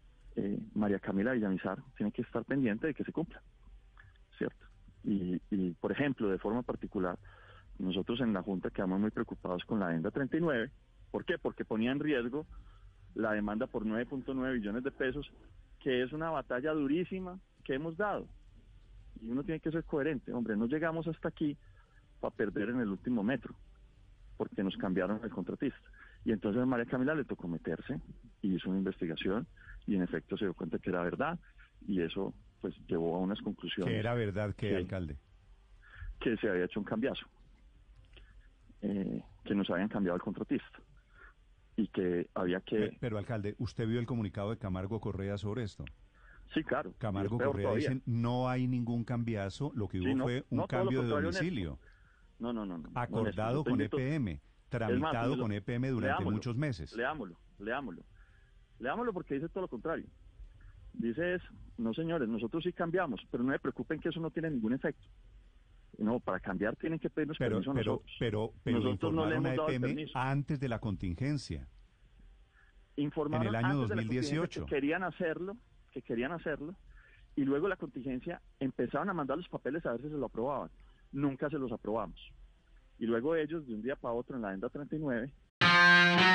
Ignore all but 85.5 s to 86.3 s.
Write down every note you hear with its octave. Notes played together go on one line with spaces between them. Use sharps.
F3
F#3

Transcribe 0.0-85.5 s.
eh, María Camila Villamizar tiene que estar pendiente de que se cumpla, ¿cierto? Y, y, por ejemplo, de forma particular, nosotros en la junta quedamos muy preocupados con la adenda 39, ¿Por qué? Porque ponía en riesgo la demanda por 9.9 billones de pesos, que es una batalla durísima que hemos dado. Y uno tiene que ser coherente. Hombre, no llegamos hasta aquí para perder en el último metro, porque nos cambiaron el contratista. Y entonces a María Camila le tocó meterse y hizo una investigación y en efecto se dio cuenta que era verdad y eso pues llevó a unas conclusiones. ¿Que era verdad que, alcalde? Que se había hecho un cambiazo, eh, que nos habían cambiado el contratista y que había que... Pero, alcalde, ¿usted vio el comunicado de Camargo Correa sobre esto? Sí, claro. Camargo Correa dice, no hay ningún cambiazo, lo que hubo fue un cambio de domicilio. No, no, no. Acordado con EPM, tramitado con EPM durante muchos meses. Leámoslo, leámoslo. Leámoslo porque dice todo lo contrario. Dice es, no señores, nosotros sí cambiamos, pero no se preocupen que eso no tiene ningún efecto. No, para cambiar tienen que pedirnos pero, permiso pero, nosotros. Pero, pero nosotros no le hemos dado EPM antes de la contingencia. Informaron en el año 2018 que querían hacerlo, que querían hacerlo, y luego la contingencia empezaron a mandar los papeles a ver si se lo aprobaban. Nunca se los aprobamos. Y luego ellos, de un día para otro, en la agenda 39,